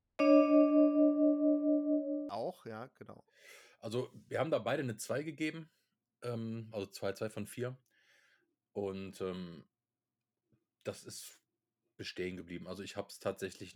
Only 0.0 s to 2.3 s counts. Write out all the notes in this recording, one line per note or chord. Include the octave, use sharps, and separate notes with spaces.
D4 C#5 D#5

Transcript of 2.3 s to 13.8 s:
auch, ja, genau. Also, wir haben da beide eine 2 gegeben. Ähm, also 2, 2 von 4. Und ähm, das ist bestehen geblieben. Also, ich habe es tatsächlich